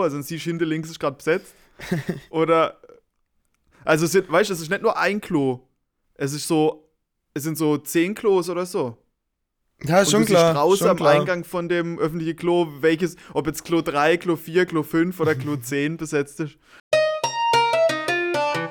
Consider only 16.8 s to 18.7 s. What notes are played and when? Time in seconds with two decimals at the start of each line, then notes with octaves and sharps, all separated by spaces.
16.93 D#5
17.24 A#5
17.53 A#4
17.73 E5
17.89 D#4
18.08 F4
18.34 D4
18.54 E3